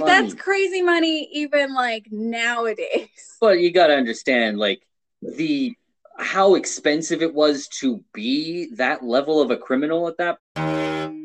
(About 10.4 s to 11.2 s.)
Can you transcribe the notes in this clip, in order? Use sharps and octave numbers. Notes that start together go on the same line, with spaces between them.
D#2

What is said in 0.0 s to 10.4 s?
Like that's crazy money even like nowadays. But you got to understand, like the how expensive it was to be that level of a criminal at that